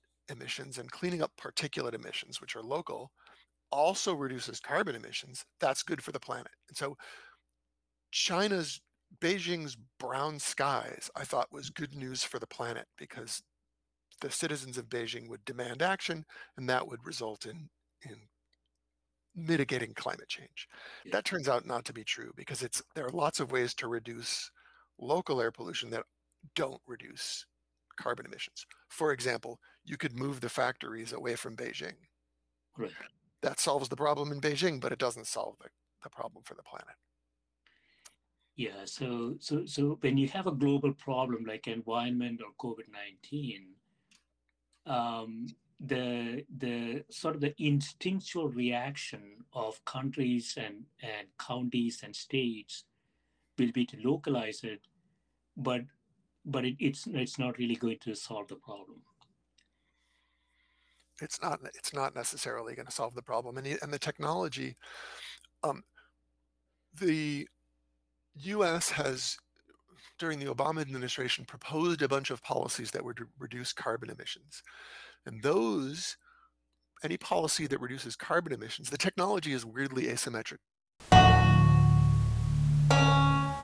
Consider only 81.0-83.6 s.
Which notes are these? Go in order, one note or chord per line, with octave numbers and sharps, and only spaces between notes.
D1 D2 A2 F3 F#4
C#4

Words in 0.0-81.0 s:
emissions and cleaning up particulate emissions, which are local, also reduces carbon emissions, that's good for the planet. And so China's Beijing's brown skies, I thought was good news for the planet because the citizens of Beijing would demand action and that would result in, in mitigating climate change. Yeah. That turns out not to be true because it's there are lots of ways to reduce local air pollution that don't reduce carbon emissions. For example, you could move the factories away from Beijing. Right. That solves the problem in Beijing, but it doesn't solve the, the problem for the planet. Yeah, so so so when you have a global problem like environment or COVID nineteen, um, the the sort of the instinctual reaction of countries and and counties and states will be to localize it, but but it, it's it's not really going to solve the problem. It's not it's not necessarily going to solve the problem, and the, and the technology, um, the U.S. has, during the Obama administration, proposed a bunch of policies that would reduce carbon emissions. And those, any policy that reduces carbon emissions, the technology is weirdly asymmetric